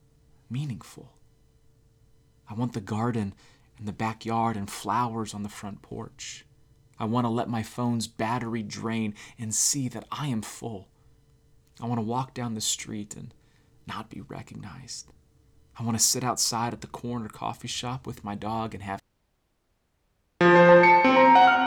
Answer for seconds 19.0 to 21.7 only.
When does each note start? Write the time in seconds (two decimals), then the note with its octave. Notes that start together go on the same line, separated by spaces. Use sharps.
20.41 F3
20.56 C5
20.69 A5
20.83 C#7
21.04 C4
21.16 A#5
21.35 F#5
21.47 F6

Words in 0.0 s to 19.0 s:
meaningful. I want the garden and the backyard and flowers on the front porch. I want to let my phone's battery drain and see that I am full. I want to walk down the street and not be recognized. I want to sit outside at the corner coffee shop with my dog and have